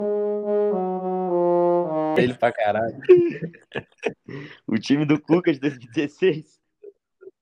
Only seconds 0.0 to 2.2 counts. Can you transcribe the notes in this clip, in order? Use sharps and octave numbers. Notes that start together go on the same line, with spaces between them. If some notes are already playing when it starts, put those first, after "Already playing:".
Already playing: G#3
G#3
F#3
F#3
F3
D#3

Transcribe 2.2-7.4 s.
ele pra caralho. O time do Cuca de 2016?